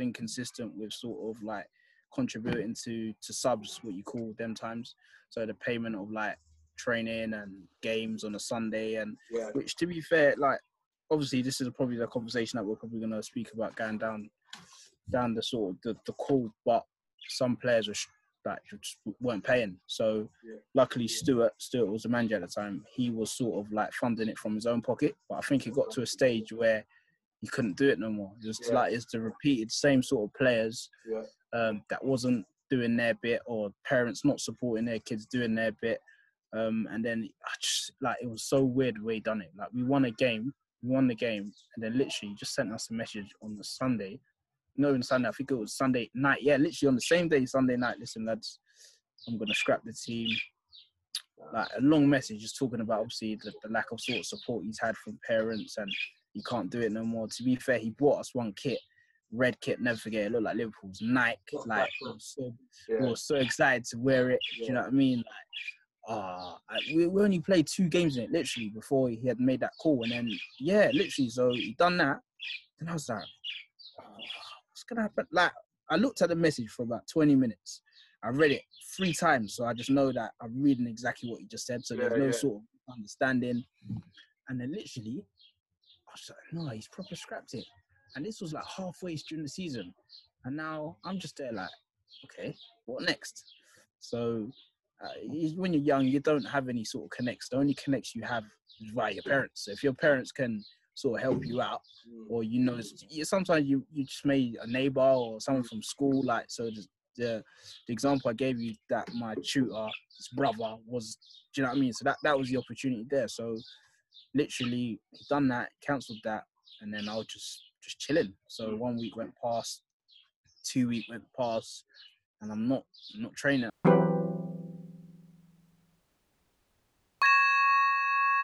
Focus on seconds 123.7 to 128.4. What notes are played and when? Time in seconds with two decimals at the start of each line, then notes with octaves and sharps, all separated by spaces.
123.85 E3 F#3 C4 G4 B4
127.22 C#6 G#6 A#6 E7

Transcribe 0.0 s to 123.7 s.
inconsistent with sort of like contributing to to subs, what you call them times. So the payment of like training and games on a Sunday, and Yeah. which to be fair, like obviously this is probably the conversation that we're probably going to speak about going down down the sort of the, the call, but some players were sh- like just weren't paying. So Yeah. luckily Stuart Stuart was the manager at the time. He was sort of like funding it from his own pocket, but I think it got to a stage where he couldn't do it no more. It was Yeah. like it's the repeated same sort of players Yeah. um, that wasn't doing their bit, or parents not supporting their kids doing their bit. Um, and then I just like it was so weird the way he done it. Like we won a game, we won the game, and then literally just sent us a message on the Sunday. No, on Sunday, I think it was Sunday night. Yeah, literally on the same day, Sunday night. Listen, lads, I'm gonna scrap the team. Like a long message, just talking about obviously the, the lack of sort of support he's had from parents, and he can't do it no more. To be fair, he bought us one kit, red kit. Never forget, it looked like Liverpool's Nike. Like we were so, we were so excited to wear it. Do you know what I mean? Like, ah, we, we only played two games in it, literally, before he had made that call, and then yeah, literally. So he done that, and I was like, oh, what's gonna happen? Like, I looked at the message for about twenty minutes. I read it three times, so I just know that I'm reading exactly what he just said. So there's no yeah. sort of understanding. And then literally, I was like, no, he's proper scrapped it. And this was like halfway during the season. And now I'm just there like, okay, what next? So uh, when you're young, you don't have any sort of connects. The only connects you have is via your parents. So if your parents can sort of help you out, Mm. or you know, sometimes you you just made a neighbor or someone from school. Like so, the the, the example I gave you that my tutor, his brother, was. Do you know what I mean? So that that was the opportunity there. So literally done that, cancelled that, and then I was just just chilling. So one week went past, two week went past, and I'm not not training.